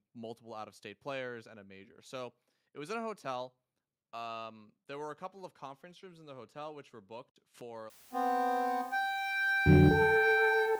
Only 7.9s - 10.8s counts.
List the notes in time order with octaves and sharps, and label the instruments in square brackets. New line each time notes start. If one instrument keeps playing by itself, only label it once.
[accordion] B3 C4
G5
[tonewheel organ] F2 D3 F#3
A4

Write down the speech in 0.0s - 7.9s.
multiple out of state players and a major. So it was in a hotel. Um, there were a couple of conference rooms in the hotel which were booked for